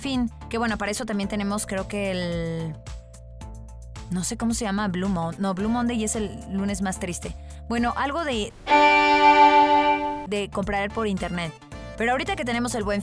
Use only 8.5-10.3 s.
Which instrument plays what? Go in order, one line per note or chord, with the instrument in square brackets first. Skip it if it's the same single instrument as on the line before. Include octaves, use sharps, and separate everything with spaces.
[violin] D4 G4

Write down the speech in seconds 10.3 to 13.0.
de comprar por Internet. Pero ahorita que tenemos el buen